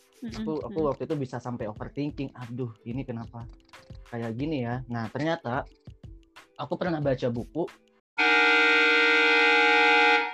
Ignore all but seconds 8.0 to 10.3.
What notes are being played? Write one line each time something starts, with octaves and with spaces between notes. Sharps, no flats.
D4 D#4 A#4 F#5 G#5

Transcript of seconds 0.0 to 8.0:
itu aku aku waktu itu bisa sampai overthinking. Aduh ini kenapa? Kayak gini ya. Nah ternyata aku pernah baca buku